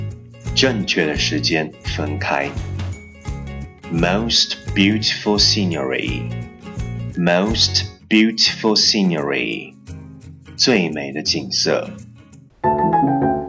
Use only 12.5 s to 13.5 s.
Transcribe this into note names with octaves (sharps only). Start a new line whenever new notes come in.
D2 A5
A5
E3
G#5
C#3
G5
D2 G5